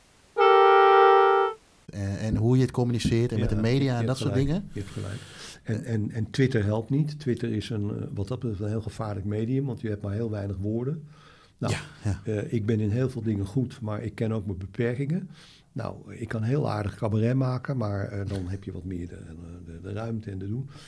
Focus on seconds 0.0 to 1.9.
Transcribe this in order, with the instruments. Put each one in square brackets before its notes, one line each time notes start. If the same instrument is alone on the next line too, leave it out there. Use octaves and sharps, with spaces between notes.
[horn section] G4 A4 A#4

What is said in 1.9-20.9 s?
En, en hoe je het communiceert en met de media en dat soort dingen. Je hebt gelijk. En, en, en Twitter helpt niet. Twitter is een, wat dat betreft een heel gevaarlijk medium, want je hebt maar heel weinig woorden. Nou, Ja, ja. eh, ik ben in heel veel dingen goed, maar ik ken ook mijn beperkingen. Nou, ik kan heel aardig cabaret maken, maar eh, dan heb je wat meer de, de, de ruimte en de doen.